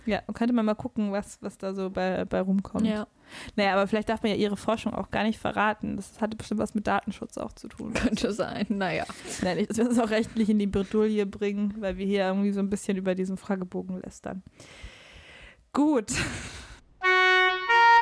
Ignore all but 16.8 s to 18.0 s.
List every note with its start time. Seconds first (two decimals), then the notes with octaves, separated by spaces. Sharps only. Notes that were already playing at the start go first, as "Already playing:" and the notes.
17.03 F#4
17.69 A#4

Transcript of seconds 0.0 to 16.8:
Ja, und könnte man mal gucken, was, was da so bei, bei rumkommt. Naja, aber vielleicht darf man ja ihre Forschung auch gar nicht verraten. Das hatte bestimmt was mit Datenschutz auch zu tun. Könnte sein. Naja. Nein, nicht, dass wir uns auch rechtlich in die Bredouille bringen, weil wir hier irgendwie so ein bisschen über diesen Fragebogen lästern. Gut.